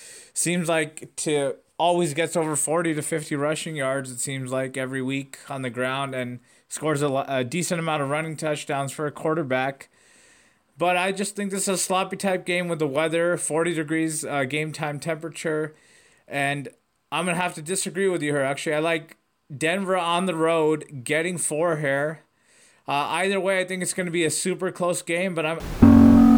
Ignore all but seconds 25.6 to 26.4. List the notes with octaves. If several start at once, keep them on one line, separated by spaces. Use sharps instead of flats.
F#2 A#3 C#4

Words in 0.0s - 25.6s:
seems like to always gets over 40 to 50 rushing yards it seems like every week on the ground and scores a, a decent amount of running touchdowns for a quarterback but i just think this is a sloppy type game with the weather 40 degrees uh, game time temperature and I'm gonna have to disagree with you here. Actually, I like Denver on the road getting four here. Uh, either way, I think it's going to be a super close game, but I'm,